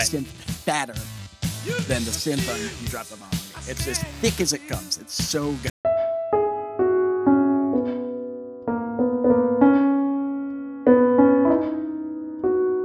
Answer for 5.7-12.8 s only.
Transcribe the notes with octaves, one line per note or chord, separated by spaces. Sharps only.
E5
G#4
F#4
C#4
B3
A#3
B3
B3
A#3
C#4
B3
C#4
E4
D#4
F#4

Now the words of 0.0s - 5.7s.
a synth fatter than the synth on You Drop the Bomb. on It's as thick as it comes. It's so good.